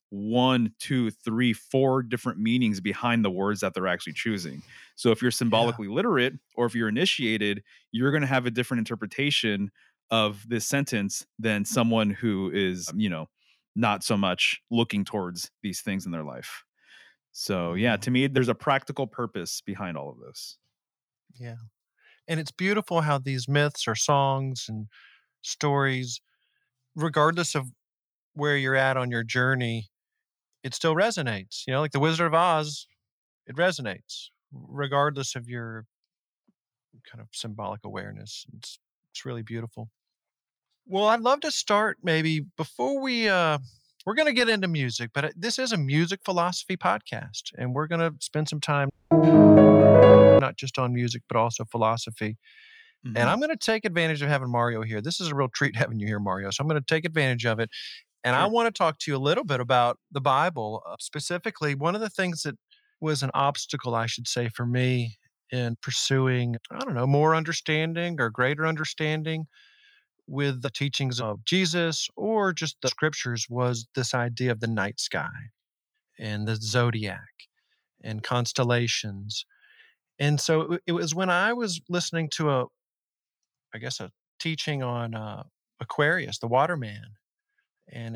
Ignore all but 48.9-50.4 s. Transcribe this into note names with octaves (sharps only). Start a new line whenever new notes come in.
D#3 E4
G#2 D#4
G#2 C#5
G#2 D#5
B4
G#3 C#5